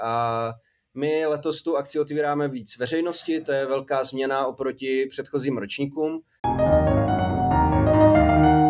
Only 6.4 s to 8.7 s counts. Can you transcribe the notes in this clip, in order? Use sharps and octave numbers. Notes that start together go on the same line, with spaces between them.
F1 G#5
D#5
D#2
D#5
G#1 C#5
F5
F#2 F#5
F#5
F1 F#5
D#2 A#5
G#1 C#5
D#5
G#2
D#5
D#2 F5
F5
D#3
F#5